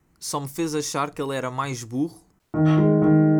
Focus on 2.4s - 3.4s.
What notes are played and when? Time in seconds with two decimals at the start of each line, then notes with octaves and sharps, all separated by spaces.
2.54 D#3
2.77 G#3
3.02 D#3